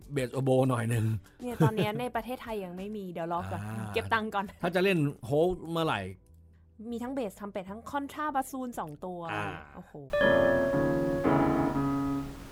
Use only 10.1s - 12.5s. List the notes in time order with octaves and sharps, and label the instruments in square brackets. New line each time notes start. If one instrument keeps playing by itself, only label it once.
[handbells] D5
[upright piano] F#1 F2 C3 F3 [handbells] C#5
[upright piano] D#2 C#3 F3
E1 D2 C#3 E3
C#3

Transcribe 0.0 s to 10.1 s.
bass oboe หน่อยหนึ่ง เนี่ยตอนเนี้ยในประเทศไทยยังไม่มีเดี๋ยวรอก่อนอ่าเก็บตังค์ก่อน ถ้าจะเล่นโฮลเมื่อไหร่ มีทั้ง bass trumpet ทั้ง contrabassoon สองตัวอ่าโอ้โห